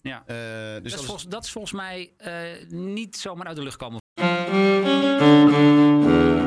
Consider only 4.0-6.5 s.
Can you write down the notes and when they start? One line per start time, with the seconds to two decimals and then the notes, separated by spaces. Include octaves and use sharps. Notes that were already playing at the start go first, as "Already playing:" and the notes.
4.19 F3
4.51 G3
4.86 C#4
5.19 D3
5.50 D3
6.03 E2